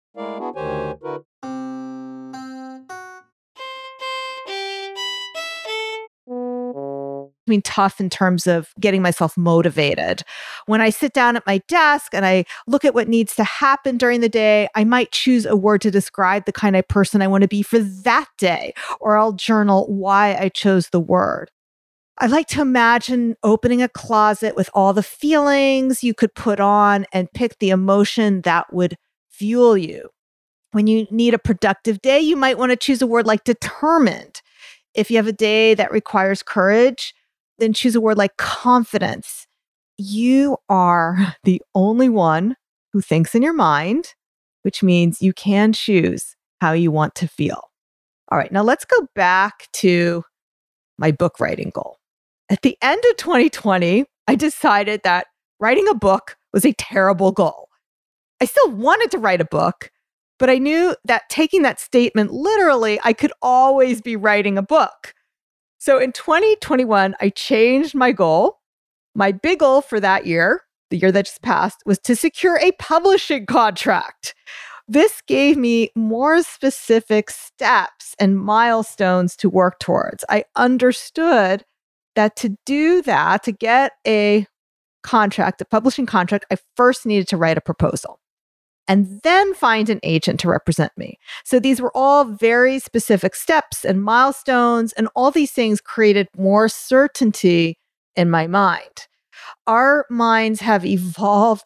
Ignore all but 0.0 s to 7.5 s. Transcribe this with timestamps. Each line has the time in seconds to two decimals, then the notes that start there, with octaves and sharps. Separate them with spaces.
0.17 G#3 A3 E4 A#4 D5 F5
0.38 B3 D4 E4 F#4 G#4
0.56 D2 D#3 G4 C5 C#5 G#5
1.03 D3 E4 F#4 A#4 B4
1.43 C3
2.33 C4
2.90 F#4
3.57 C5
4.00 C5
4.47 G4
4.96 B5
5.35 E5
5.66 A4
6.29 B3
6.74 C#3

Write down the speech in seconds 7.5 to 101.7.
mean tough in terms of getting myself motivated. When I sit down at my desk and I look at what needs to happen during the day, I might choose a word to describe the kind of person I want to be for that day, or I'll journal why I chose the word. I like to imagine opening a closet with all the feelings you could put on and pick the emotion that would fuel you. When you need a productive day, you might want to choose a word like determined. If you have a day that requires courage, then choose a word like confidence. You are the only one who thinks in your mind, which means you can choose how you want to feel. All right, now let's go back to my book writing goal. At the end of 2020, I decided that writing a book was a terrible goal. I still wanted to write a book, but I knew that taking that statement literally, I could always be writing a book. So in 2021, I changed my goal. My big goal for that year, the year that just passed, was to secure a publishing contract. This gave me more specific steps and milestones to work towards. I understood that to do that, to get a contract, a publishing contract, I first needed to write a proposal and then find an agent to represent me. So these were all very specific steps and milestones, and all these things created more certainty in my mind. Our minds have evolved